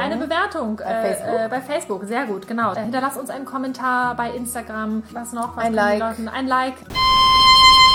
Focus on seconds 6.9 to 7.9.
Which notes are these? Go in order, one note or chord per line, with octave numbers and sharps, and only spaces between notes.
C6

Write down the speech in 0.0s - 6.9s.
Eine Bewertung bei, äh, Facebook. Äh, bei Facebook. Sehr gut, genau. Äh, hinterlasst uns einen Kommentar bei Instagram. Was noch? Was ein Like. Ein Like.